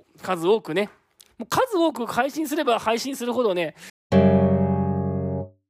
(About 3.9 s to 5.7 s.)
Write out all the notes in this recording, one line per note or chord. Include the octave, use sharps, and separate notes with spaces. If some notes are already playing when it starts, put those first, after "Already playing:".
F#2 C#3 G3